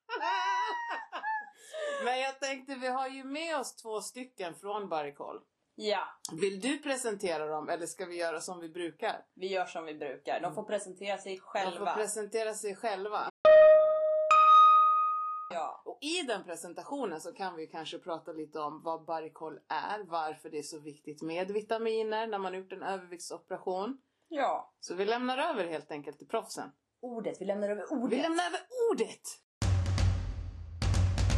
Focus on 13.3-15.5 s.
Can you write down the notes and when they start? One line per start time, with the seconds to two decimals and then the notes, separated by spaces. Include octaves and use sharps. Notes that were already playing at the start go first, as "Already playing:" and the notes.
13.45 D#5
14.31 D#6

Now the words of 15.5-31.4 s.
Ja. Och i den presentationen så kan vi kanske prata lite om vad Baricol är, varför det är så viktigt med vitaminer när man gjort en överviktsoperation. ja. Så vi lämnar över helt enkelt till proffsen. Ordet, vi lämnar över Vi ordet. lämnar över ordet!